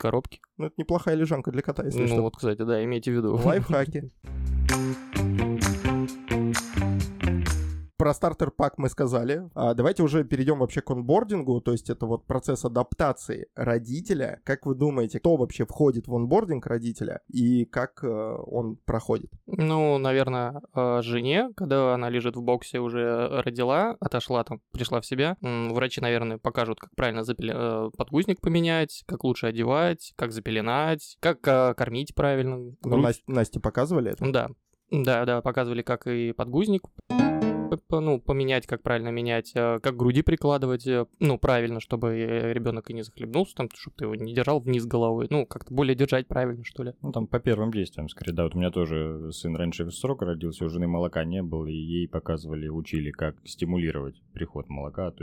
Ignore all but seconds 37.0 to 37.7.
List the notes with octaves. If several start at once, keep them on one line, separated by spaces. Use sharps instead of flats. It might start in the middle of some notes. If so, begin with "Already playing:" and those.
B3
D#2 C#4
D#2 A3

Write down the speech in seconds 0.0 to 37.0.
коробки. Ну, это неплохая лежанка для кота, если ну, что. вот, кстати, да, имейте в виду. Лайфхаки. Про стартер-пак мы сказали. А давайте уже перейдем вообще к онбордингу, то есть это вот процесс адаптации родителя. Как вы думаете, кто вообще входит в онбординг родителя и как э, он проходит? Ну, наверное, э, жене, когда она лежит в боксе, уже родила, отошла там, пришла в себя. Врачи, наверное, покажут, как правильно запеле- э, подгузник поменять, как лучше одевать, как запеленать, как э, кормить правильно. Ну, Насте показывали это? Да. Да, да, показывали, как и подгузник